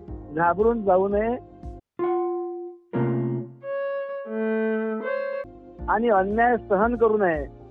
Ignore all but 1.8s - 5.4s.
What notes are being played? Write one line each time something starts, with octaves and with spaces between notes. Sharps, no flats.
F4 F#5
C3 A3 A#3 C#4 F4 A#4
C#5
A3
C5 C#5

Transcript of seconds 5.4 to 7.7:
आणि अन्याय सहन करू नये.